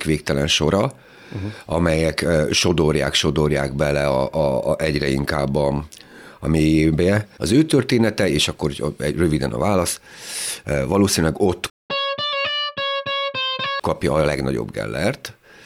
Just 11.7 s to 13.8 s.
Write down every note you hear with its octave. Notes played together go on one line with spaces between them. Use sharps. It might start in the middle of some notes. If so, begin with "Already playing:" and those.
C#5
D5
C#5
D5
C#5
C#5
C5
C5
C#5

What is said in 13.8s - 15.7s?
kapja a legnagyobb Gellert,